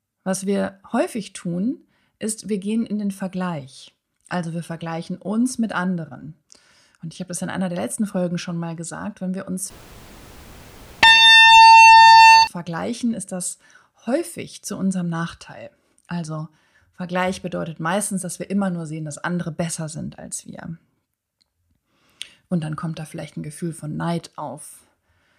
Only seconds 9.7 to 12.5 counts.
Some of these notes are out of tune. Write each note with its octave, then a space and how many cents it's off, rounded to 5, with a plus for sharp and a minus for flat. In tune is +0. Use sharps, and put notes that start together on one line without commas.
A5 +40